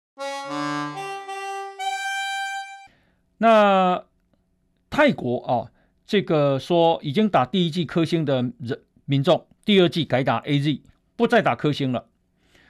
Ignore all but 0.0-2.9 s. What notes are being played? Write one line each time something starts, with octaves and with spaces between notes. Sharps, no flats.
C#4
D3
G4
G4
G5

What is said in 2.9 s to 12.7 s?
那泰国啊。这个说已经打第一剂科兴的人民众，第二剂改打 AZ，不再打科兴了。